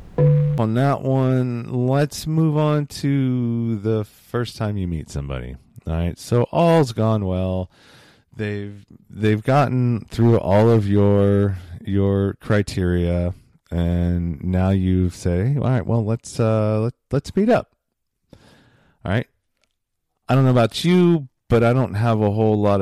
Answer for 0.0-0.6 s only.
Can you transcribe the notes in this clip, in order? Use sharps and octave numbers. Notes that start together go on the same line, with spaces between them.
D3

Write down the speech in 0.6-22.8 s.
on that one. Let's move on to the first time you meet somebody. All right. So all's gone well. They've they've gotten through all of your your criteria, and now you say, all right, well let's uh let let's meet up. All right. I don't know about you, but I don't have a whole lot